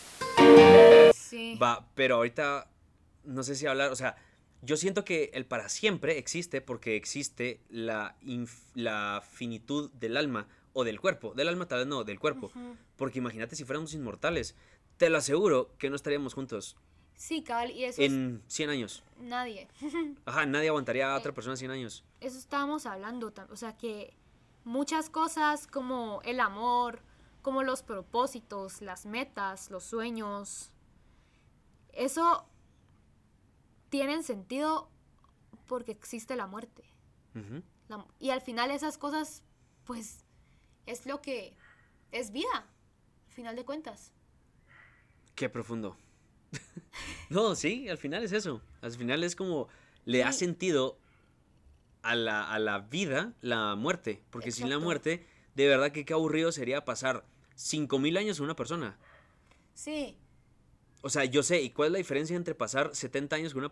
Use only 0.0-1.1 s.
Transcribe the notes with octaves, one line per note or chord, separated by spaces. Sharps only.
C5
A#3 D4 F#4 G4 A#5
F#2 A#3 D#4 G5 A#5
D5 E5
A#4 D5 D#5